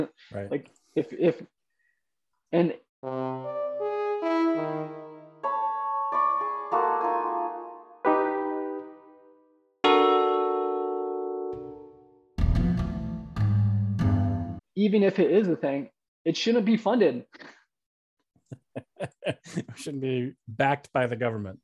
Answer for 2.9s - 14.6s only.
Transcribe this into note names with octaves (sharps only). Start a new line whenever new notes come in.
C3
D5
G#4
E4
D#3
C#5 A5 B5
D5 B5 C#6
G#4
G#3 A#3 F#4 A4
D#4 F4 G#5
D#4 G4 B4
D4 F#4 A4 A#4
D#1 G#1
B2 F3
D2 E3
G#2 G3
E2 G2